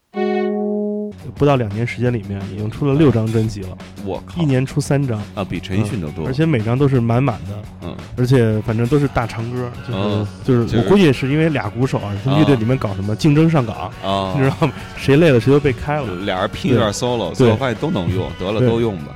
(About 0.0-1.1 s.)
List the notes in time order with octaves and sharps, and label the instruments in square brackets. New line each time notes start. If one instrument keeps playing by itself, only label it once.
[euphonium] G#3 [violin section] F#4